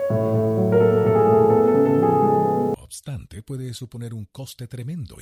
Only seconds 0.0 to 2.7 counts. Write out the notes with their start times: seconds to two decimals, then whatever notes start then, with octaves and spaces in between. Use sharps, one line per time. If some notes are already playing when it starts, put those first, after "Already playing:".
Already playing: C#5
0.10 A2
0.34 A2
0.57 F#3
0.72 A#4
0.80 A#3 A4
1.04 A2 A4
1.15 G#4
1.27 A2
1.50 B3 A4
1.68 A4
1.74 C#3
1.85 A4
1.97 F3
2.03 G#4
2.20 G#3
2.44 B3